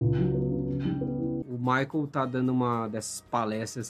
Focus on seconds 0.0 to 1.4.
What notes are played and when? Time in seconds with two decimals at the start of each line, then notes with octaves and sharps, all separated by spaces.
0.01 C#2
0.18 F#3
0.34 B3
0.51 C#3
0.68 C#3
0.85 G3
1.01 B3
1.18 E3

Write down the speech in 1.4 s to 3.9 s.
O Michael tá dando uma dessas palestras